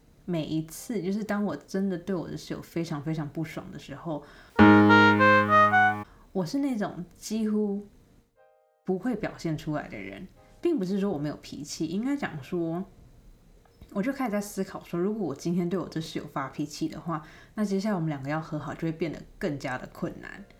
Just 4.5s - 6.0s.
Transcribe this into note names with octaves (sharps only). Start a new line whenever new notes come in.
G#2 A#4
A#4
C5
D#5
F#5